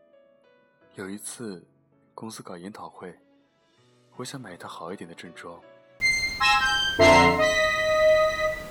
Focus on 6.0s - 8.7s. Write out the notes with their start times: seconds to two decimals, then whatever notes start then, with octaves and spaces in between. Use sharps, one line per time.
6.01 C7
6.40 G#5 C6 E6 A#6 E7
6.60 G6
6.98 F2 D3 E5 A#5 C6 C7
7.38 D#5 B6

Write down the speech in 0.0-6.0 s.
有一次，公司搞研讨会，我想买一套好一点的正装。